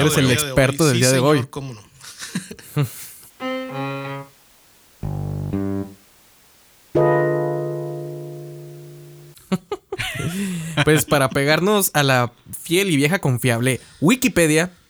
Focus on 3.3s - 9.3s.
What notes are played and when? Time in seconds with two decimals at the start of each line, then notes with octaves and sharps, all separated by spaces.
3.40 C4
3.72 C#3
5.03 G1
5.53 G2
6.95 D3 F4 G#4 A4 B4 D#5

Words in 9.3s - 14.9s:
Pues para pegarnos a la fiel y vieja confiable Wikipedia,